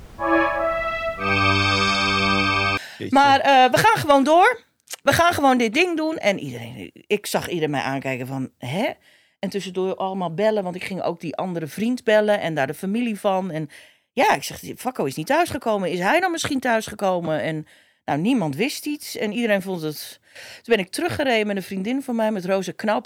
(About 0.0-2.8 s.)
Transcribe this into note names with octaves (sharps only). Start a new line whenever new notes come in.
E4 C#5 D5 G#5
E5
G2 D6 D#6 G6 C#7 E7